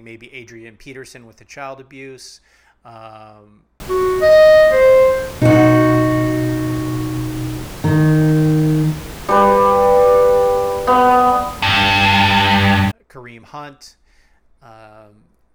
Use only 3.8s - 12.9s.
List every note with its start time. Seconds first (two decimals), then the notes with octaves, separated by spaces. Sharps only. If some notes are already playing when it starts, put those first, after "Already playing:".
3.89 F#4
4.22 D#5
4.72 C5
5.42 B2 D#4 F#4
7.84 D#3
9.29 G3 B4
10.87 B3
11.62 G2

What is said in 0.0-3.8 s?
Maybe Adrian Peterson with the child abuse, um,